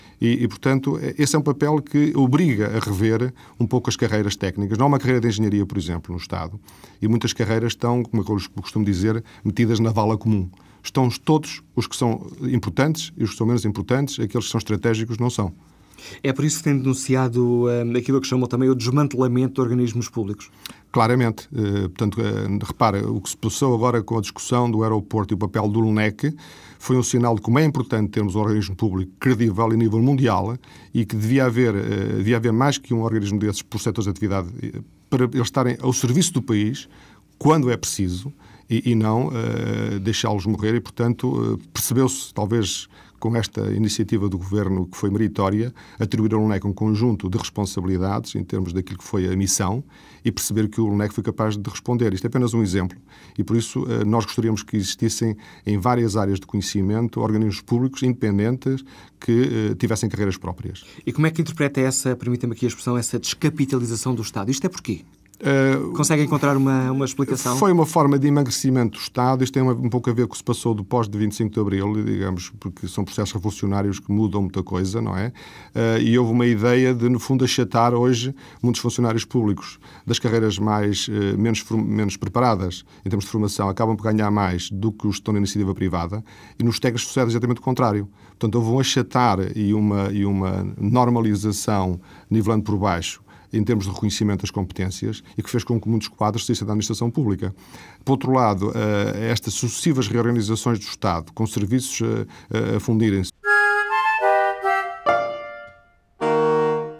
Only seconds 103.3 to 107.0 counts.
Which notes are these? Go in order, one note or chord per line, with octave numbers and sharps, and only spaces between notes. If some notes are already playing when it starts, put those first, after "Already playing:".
G#4 F6 G#6
A5 C6
A5
G4 B4 D#5
G4 F5 E6
D5 F5
D#3 A#3 F#4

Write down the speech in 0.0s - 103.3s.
E, e, portanto, esse é um papel que obriga a rever um pouco as carreiras técnicas. Não há uma carreira de engenharia, por exemplo, no Estado, e muitas carreiras estão, como eu costumo dizer, metidas na vala comum estão todos os que são importantes e os que são menos importantes, aqueles que são estratégicos não são. É por isso que tem denunciado um, aquilo que chamam também o desmantelamento de organismos públicos? Claramente. Uh, portanto, uh, repara, o que se passou agora com a discussão do aeroporto e o papel do LUNEC foi um sinal de como é importante termos um organismo público credível a nível mundial e que devia haver, uh, devia haver mais que um organismo desses por setores de atividade para eles estarem ao serviço do país quando é preciso e, e não deixá-los morrer. E, portanto, percebeu-se, talvez com esta iniciativa do Governo que foi meritória, atribuir ao LUNEC um conjunto de responsabilidades em termos daquilo que foi a missão e perceber que o LUNEC foi capaz de responder. Isto é apenas um exemplo e, por isso, eh, nós gostaríamos que existissem em várias áreas de conhecimento organismos públicos independentes que uh, tivessem carreiras próprias. E como é que interpreta essa, permita-me aqui a expressão, essa descapitalização do Estado? Isto é porquê? Uh, Consegue encontrar uma, uma explicação? Foi uma forma de emagrecimento do Estado. Isto tem um pouco a ver com o que se passou depois de 25 de Abril, digamos, porque são processos revolucionários que mudam muita coisa, não é? Uh, e houve uma ideia de, no fundo, achatar hoje muitos funcionários públicos das carreiras mais, uh, menos, menos preparadas em termos de formação, acabam por ganhar mais do que os que estão na iniciativa privada, e nos técnicos sucede exatamente o contrário. Portanto, houve um achatar e uma, e uma normalização nivelando por baixo em termos de reconhecimento das competências e que fez com que muitos quadros saíssem da administração pública. Por outro lado, eh, estas sucessivas reorganizações do Estado, com serviços eh, eh, a fundirem-se,